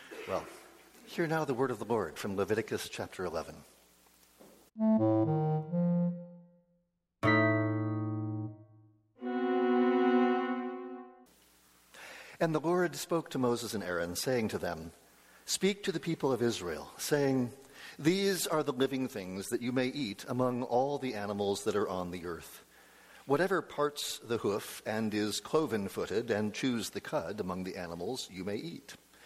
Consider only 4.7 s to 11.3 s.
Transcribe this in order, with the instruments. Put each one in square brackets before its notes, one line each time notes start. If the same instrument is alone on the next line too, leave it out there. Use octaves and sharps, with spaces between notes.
[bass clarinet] A3
A2
D#3
F3
[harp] A2 D#4 B6
[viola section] B3 C4 F#4